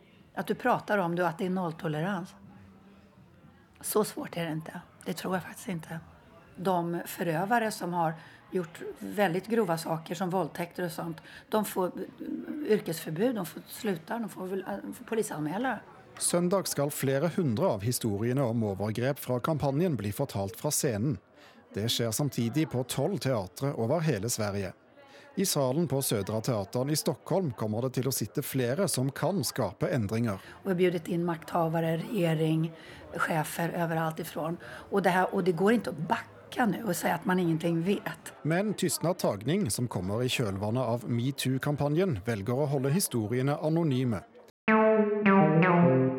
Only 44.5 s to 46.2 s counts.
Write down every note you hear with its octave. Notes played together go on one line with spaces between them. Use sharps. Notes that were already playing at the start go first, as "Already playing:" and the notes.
A3
G#3
G3
D#3
E3
F#3
F3
C3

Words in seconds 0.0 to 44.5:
At du prater om det, at det er nulltoleranse. Så svårt er det ikke. Det tror jeg faktisk ikke. De forøvere som har gjort veldig grova saker som voldtekter og sånt, de får yrkesforbud, de får sluta, de får, får polisanmelde. Søndag skal flere hundre av historiene om overgrep fra kampanjen bli fortalt fra scenen. Det skjer samtidig på tolv teatre over hele Sverige. I salen på Södra Teatern i Stockholm kommer det til å sitte flere som kan skape endringer. Vi har bjudet inn makthavere, regjering, sjefer overalt ifrån. Og det, her, og det går ikke å bakke backa nå och si at man ingenting vet. Men Tystnad tagning, som kommer i kjølvannet av metoo-kampanjen, velger å holde historiene anonyme.